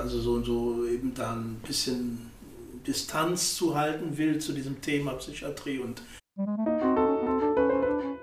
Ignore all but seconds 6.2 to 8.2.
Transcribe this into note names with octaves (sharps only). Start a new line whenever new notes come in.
G3
G#3
A3
A#3 D#4
C4 F#4
C4 A4
C#4
B3
C4 A4
D4 A4
C#4 B4
C#4 C5
D4 B4
C#4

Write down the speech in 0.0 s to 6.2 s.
also so, so eben da ein bisschen Distanz zu halten will zu diesem Thema Psychiatrie und